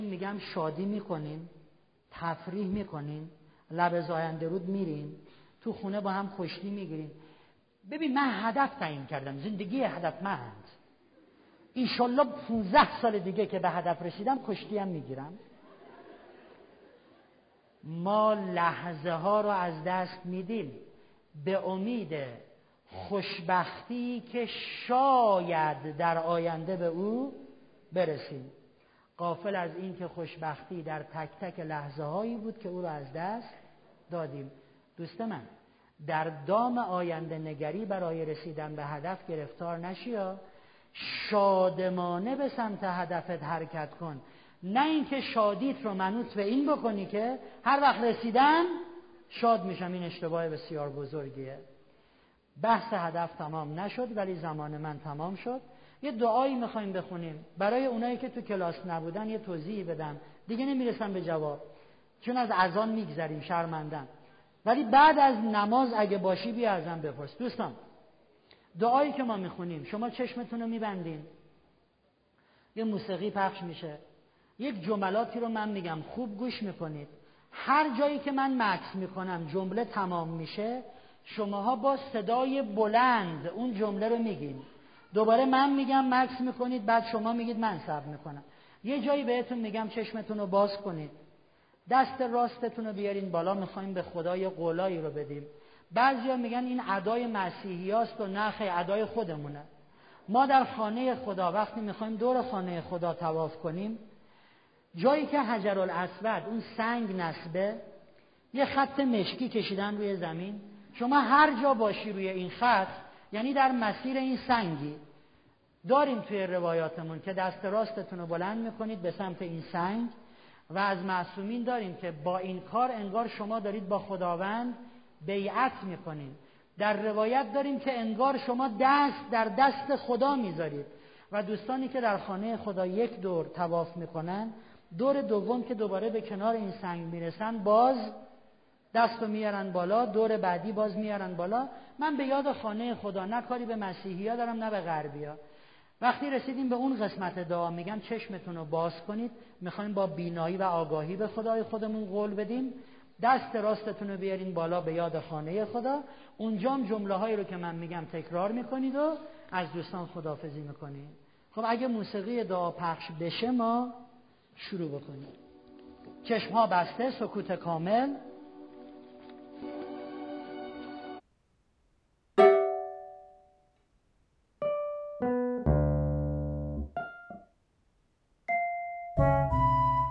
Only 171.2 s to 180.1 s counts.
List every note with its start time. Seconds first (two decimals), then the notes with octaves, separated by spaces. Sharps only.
172.38 G4 D5 E5 F#5
174.62 D5
175.22 B3
175.66 D2
176.97 F5
178.48 F5 C7
179.17 F#1 D2 C#3 C#4 E5
179.50 A#1 C3 B5